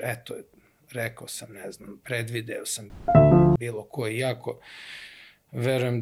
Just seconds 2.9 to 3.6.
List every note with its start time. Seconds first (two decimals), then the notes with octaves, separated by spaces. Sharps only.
3.08 F5
3.15 D2 E5
3.31 F3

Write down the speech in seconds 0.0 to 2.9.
eto, rekao sam, ne znam, predvideo sam